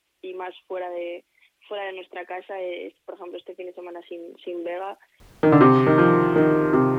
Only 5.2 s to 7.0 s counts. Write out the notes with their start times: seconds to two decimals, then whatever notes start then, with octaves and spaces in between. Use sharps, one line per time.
5.43 D#3
5.52 D3
5.61 C3
5.87 D#3
5.98 F3
6.36 D#3
6.73 C3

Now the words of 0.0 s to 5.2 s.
y más fuera de fuera de nuestra casa, es, por ejemplo, este fin de semana sin, sin Vega,